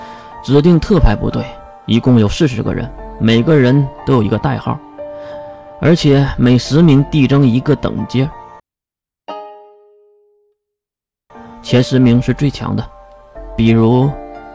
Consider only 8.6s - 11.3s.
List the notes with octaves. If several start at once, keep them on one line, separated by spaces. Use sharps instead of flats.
G#4 D#5 A#5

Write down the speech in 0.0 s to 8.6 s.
指定特派部队，一共有四十个人，每个人都有一个代号，而且每十名递增一个等阶，